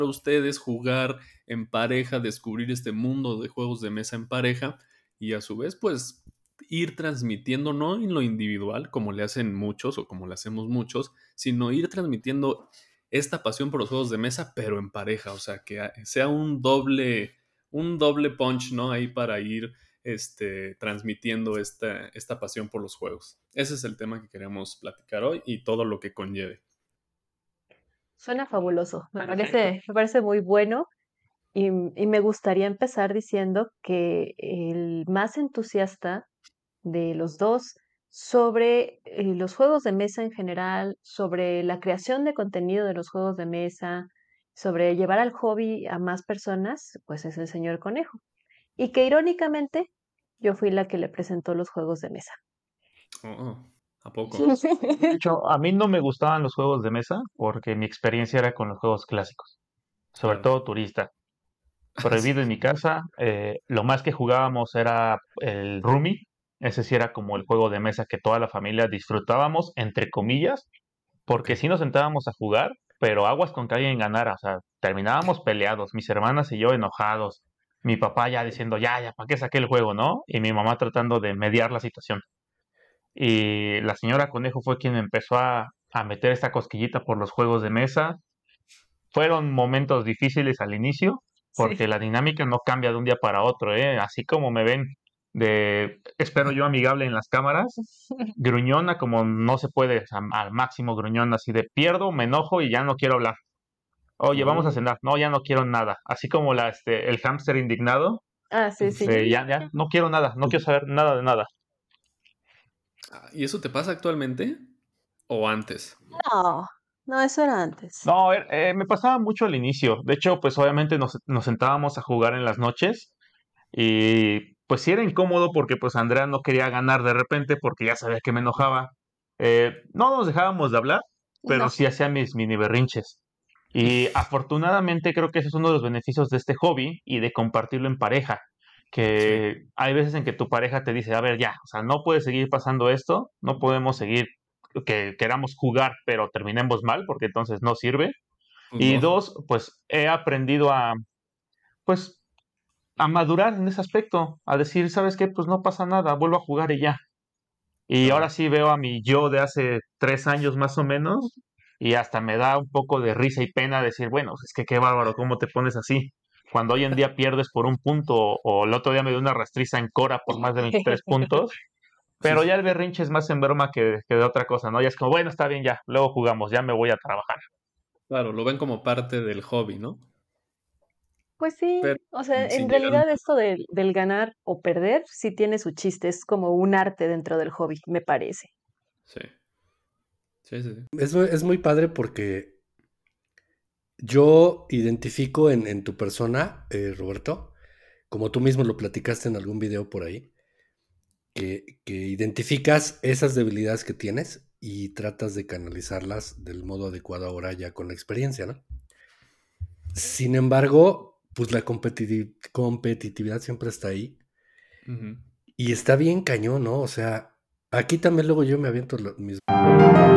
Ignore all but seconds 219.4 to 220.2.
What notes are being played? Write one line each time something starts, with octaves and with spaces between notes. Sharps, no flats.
G2 G5
D#3 G3 A#3
F2 F5
C3 G3 D#5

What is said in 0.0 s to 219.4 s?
ustedes jugar en pareja, descubrir este mundo de juegos de mesa en pareja y a su vez pues ir transmitiendo no en lo individual como le hacen muchos o como le hacemos muchos, sino ir transmitiendo esta pasión por los juegos de mesa pero en pareja, o sea, que sea un doble un doble punch, ¿no? Ahí para ir este, transmitiendo esta, esta pasión por los juegos. Ese es el tema que queremos platicar hoy y todo lo que conlleve. Suena fabuloso, me parece, me parece muy bueno y, me gustaría empezar diciendo que el más entusiasta de los dos sobre eh, los juegos de mesa en general, sobre la creación de contenido de los juegos de mesa, sobre llevar al hobby a más personas, pues es el señor Conejo. Y que irónicamente yo fui la que le presentó los juegos de mesa. Oh, ¿A poco? De hecho, a mí no me gustaban los juegos de mesa porque mi experiencia era con los juegos clásicos, sobre todo turista. Prohibido en mi casa, eh, lo más que jugábamos era el Rumi, ese sí era como el juego de mesa que toda la familia disfrutábamos, entre comillas, porque sí nos sentábamos a jugar, pero aguas con que alguien ganara, o sea, terminábamos peleados, mis hermanas y yo enojados, mi papá ya diciendo, ya, ya, ¿para qué saqué el juego, no? Y mi mamá tratando de mediar la situación. Y la señora Conejo fue quien empezó a, meter esta cosquillita por los juegos de mesa. Fueron momentos difíciles al inicio, porque la dinámica no cambia de un día para otro, ¿eh? Así como me ven de, espero yo, amigable en las cámaras, gruñona como no se puede, al máximo gruñona, así de pierdo, me enojo y ya no quiero hablar. Oye, vamos a cenar. No, ya no quiero nada. Así como la, este, el hámster indignado. Ah, sí, sí. ya, ya, no quiero nada, no quiero saber nada de nada. Ah, ¿Y eso te pasa actualmente o antes? No, no, eso era antes. No, eh, eh, me pasaba mucho al inicio. De hecho, pues obviamente nos, nos sentábamos a jugar en las noches y pues sí era incómodo porque pues Andrea no quería ganar de repente porque ya sabía que me enojaba. Eh, no nos dejábamos de hablar, pero No. sí hacía mis mini berrinches. Y afortunadamente creo que ese es uno de los beneficios de este hobby y de compartirlo en pareja. Que hay veces en que tu pareja te dice, a ver, ya, o sea, no puede seguir pasando esto, no podemos seguir que queramos jugar, pero terminemos mal, porque entonces no sirve. Y dos, pues he aprendido a, pues, a madurar en ese aspecto, a decir, ¿sabes qué? Pues no pasa nada, vuelvo a jugar y ya. Y ahora sí veo a mi yo de hace tres años más o menos, y hasta me da un poco de risa y pena decir, bueno, es que qué bárbaro, ¿cómo te pones así? Cuando hoy en día pierdes por un punto, o, el otro día me dio una rastriza en Cora por más de 23 puntos, pero Sí, ya el berrinche es más en broma que, que de otra cosa, ¿no? Ya es como, bueno, está bien, ya, luego jugamos, ya me voy a trabajar. Claro, lo ven como parte del hobby, ¿no? Pues sí, Pero o sea, en llegar realidad esto del, del ganar o perder sí tiene su chiste, es como un arte dentro del hobby, me parece. Sí. Sí, sí, sí. Es, es muy padre porque yo identifico en, en tu persona, eh, Roberto, como tú mismo lo platicaste en algún video por ahí, que, que identificas esas debilidades que tienes y tratas de canalizarlas del modo adecuado ahora ya con la experiencia, ¿no? Sin embargo, pues la competiti- competitividad siempre está ahí y está bien cañón, ¿no? O sea, aquí también luego yo me aviento mis